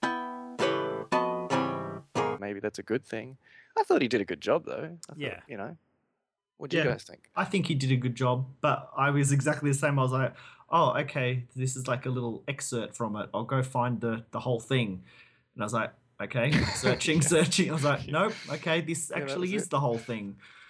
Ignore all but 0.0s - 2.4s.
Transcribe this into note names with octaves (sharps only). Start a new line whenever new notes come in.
B3 E4 G5
C#2 A2 E3 G4 B4 C#5
F2 F3 B3 F#4 D#5 A5
C#2 G#2 E3 G3 C4 C#5
B1 G#2 D#3 A#3 G#4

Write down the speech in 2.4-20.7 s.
Maybe that's a good thing. I thought he did a good job though. I thought, Yeah. You know. What do you guys think? I think he did a good job, but I was exactly the same. I was like, oh, okay, this is like a little excerpt from it. I'll go find the, the whole thing. And I was like, okay, searching, searching. I was like, nope, okay, this actually was is it. the whole thing.